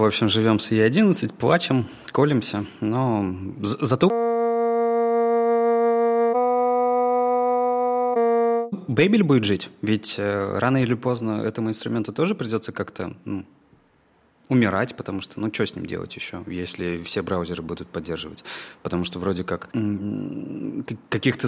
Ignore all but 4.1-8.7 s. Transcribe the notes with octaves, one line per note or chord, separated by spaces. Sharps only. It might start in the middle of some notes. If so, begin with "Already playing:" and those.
Already playing: A#3
B3
A#3